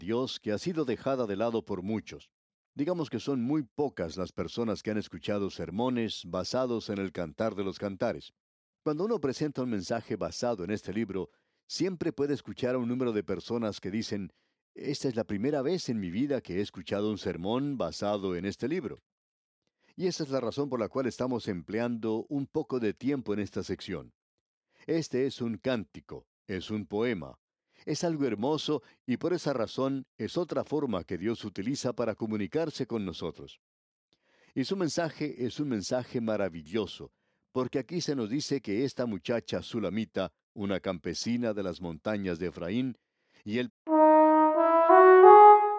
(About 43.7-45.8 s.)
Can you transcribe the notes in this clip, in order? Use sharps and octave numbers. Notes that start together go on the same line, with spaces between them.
D#4
E4
F#4
G#4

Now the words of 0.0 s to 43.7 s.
Dios que ha sido dejada de lado por muchos. Digamos que son muy pocas las personas que han escuchado sermones basados en el Cantar de los Cantares. Cuando uno presenta un mensaje basado en este libro, siempre puede escuchar a un número de personas que dicen, esta es la primera vez en mi vida que he escuchado un sermón basado en este libro. Y esa es la razón por la cual estamos empleando un poco de tiempo en esta sección. Este es un cántico, es un poema, es algo hermoso y por esa razón es otra forma que Dios utiliza para comunicarse con nosotros. Y su mensaje es un mensaje maravilloso, porque aquí se nos dice que esta muchacha sulamita, una campesina de las montañas de Efraín, y el